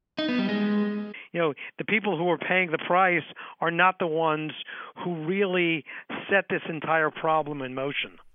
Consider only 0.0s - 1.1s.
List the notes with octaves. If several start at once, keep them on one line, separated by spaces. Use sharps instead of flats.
D#4
B3
G3
G#3